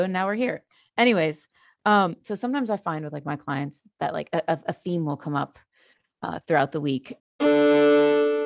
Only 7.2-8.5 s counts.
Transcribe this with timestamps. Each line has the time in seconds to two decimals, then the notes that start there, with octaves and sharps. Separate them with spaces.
7.40 D4 A4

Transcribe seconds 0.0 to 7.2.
And now we're here. Anyways, um, so sometimes I find with like my clients that like a, a theme will come up uh, throughout the week.